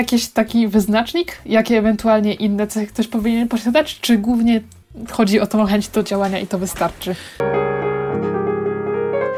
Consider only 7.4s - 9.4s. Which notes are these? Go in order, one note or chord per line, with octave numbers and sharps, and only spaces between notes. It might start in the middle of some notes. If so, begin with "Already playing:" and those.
Already playing: C#2 C#3 G3 A#4 C#5
G#4
G#4
G#2 F3 A#4
G#4
G4
G#4
G#4
G#4
A#4
C#5
C5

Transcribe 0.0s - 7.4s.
jakiś taki wyznacznik, jakie ewentualnie inne cechy ktoś powinien posiadać, czy głównie chodzi o tą chęć do działania i to wystarczy?